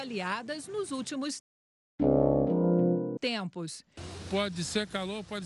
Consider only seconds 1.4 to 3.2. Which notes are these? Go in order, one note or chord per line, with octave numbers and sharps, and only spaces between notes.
C#2 G#3 C4 D4
F3 A#4 B4
C3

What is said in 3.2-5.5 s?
tempos. Pode ser calor, pode